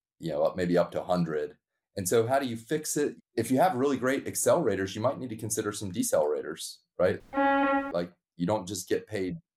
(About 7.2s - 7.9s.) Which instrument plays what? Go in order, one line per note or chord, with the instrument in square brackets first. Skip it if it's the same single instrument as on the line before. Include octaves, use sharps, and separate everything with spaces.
[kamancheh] C#4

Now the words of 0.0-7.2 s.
you know maybe up to 100. And so, how do you fix it? If you have really great accelerators, you might need to consider some decelerators, right?